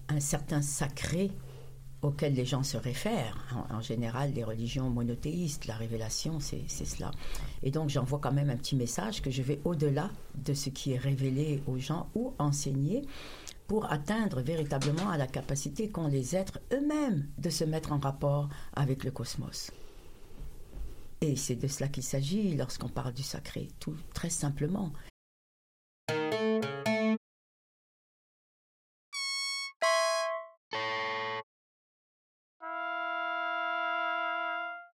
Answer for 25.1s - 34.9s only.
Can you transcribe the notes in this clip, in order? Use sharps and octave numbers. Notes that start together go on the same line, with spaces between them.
D#3
A3
C#3
A3
C#6
E5 G#5 C6 C#6
A4 C#5
E4 F5